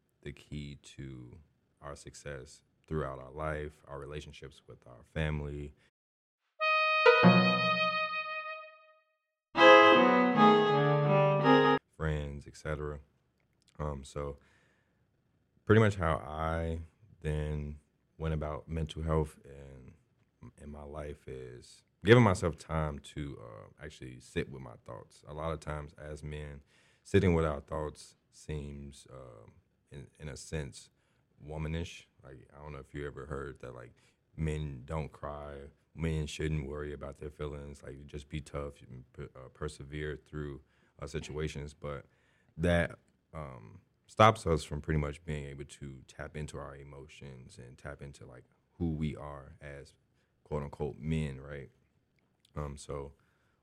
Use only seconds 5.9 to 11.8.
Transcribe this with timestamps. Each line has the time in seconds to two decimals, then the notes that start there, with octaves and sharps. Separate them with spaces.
6.60 D#5
7.06 A#4 B4
7.23 B2 F3 F#3
9.57 E4 G#4 C5
9.95 F#3 B3
10.36 D#3 A3 G#4
10.71 D3
11.06 G3
11.42 C4 G#4 A#4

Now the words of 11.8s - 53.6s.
friends, etc. Um, so pretty much how I then went about mental health in in my life is giving myself time to uh, actually sit with my thoughts. A lot of times, as men, sitting with our thoughts seems, um, in in a sense, womanish. Like I don't know if you ever heard that like men don't cry, men shouldn't worry about their feelings. Like just be tough, and uh, persevere through uh, situations. But that um, stops us from pretty much being able to tap into our emotions and tap into like who we are as quote unquote men, right? Um, so,